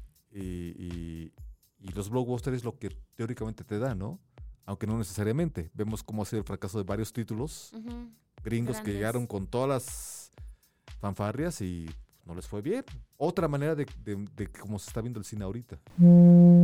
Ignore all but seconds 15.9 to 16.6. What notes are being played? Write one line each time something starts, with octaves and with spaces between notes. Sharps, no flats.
F3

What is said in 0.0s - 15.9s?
y, y- y los blockbusters es lo que teóricamente te da, ¿no? Aunque no necesariamente. Vemos cómo ha sido el fracaso de varios títulos gringos que llegaron con todas las fanfarrias y no les fue bien. Otra manera de, de- de cómo se está viendo el cine ahorita.